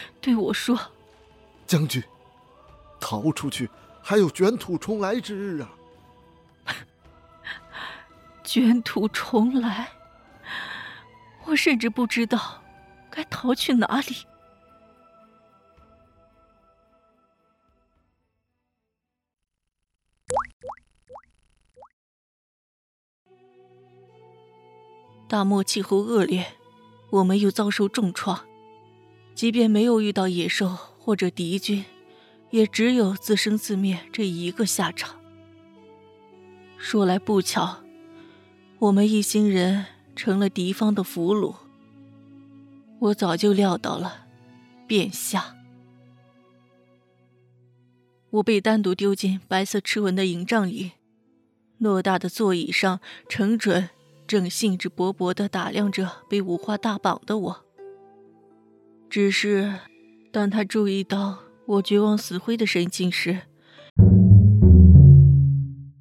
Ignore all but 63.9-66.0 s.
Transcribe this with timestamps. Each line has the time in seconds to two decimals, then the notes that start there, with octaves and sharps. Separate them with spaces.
63.99 G#2 F#3
64.30 G#2
64.62 E2 F#3
64.94 C#3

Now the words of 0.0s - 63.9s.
对我说：“将军，逃出去还有卷土重来之日啊！”卷土重来，我甚至不知道该逃去哪里。大漠气候恶劣，我们又遭受重创。即便没有遇到野兽或者敌军，也只有自生自灭这一个下场。说来不巧，我们一行人成了敌方的俘虏。我早就料到了，殿下。我被单独丢进白色螭纹的营帐里，偌大的座椅上，程准正兴致勃勃地打量着被五花大绑的我。只是，当他注意到我绝望死灰的神情时，